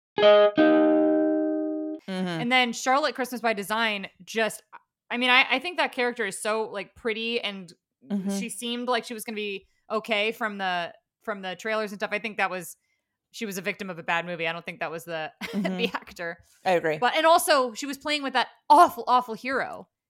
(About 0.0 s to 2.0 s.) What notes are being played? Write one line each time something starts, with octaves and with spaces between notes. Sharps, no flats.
G#4 D#5
D#4 G4